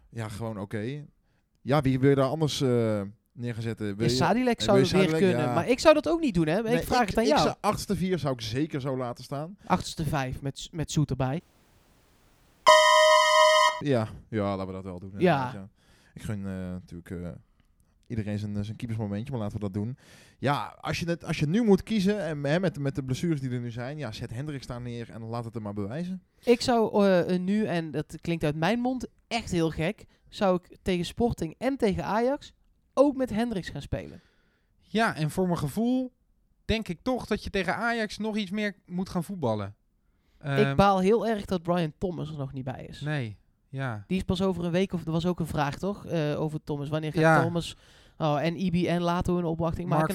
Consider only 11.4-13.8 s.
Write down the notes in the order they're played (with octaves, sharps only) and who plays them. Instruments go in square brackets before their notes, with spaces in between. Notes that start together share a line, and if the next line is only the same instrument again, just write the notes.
[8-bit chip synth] D#5 B5 C6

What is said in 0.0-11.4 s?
Ja, gewoon oké. Ja, wie wil je daar anders eh neer gaan zetten? Wil Ja, Sadilek eh, zou weer Sadilek? kunnen. Ja. Maar ik zou dat ook niet doen, hè. Nee, ik vraag het aan ik jou. zou- achterste vier zou ik zeker zo laten staan. Achterste vijf met, met Soet erbij.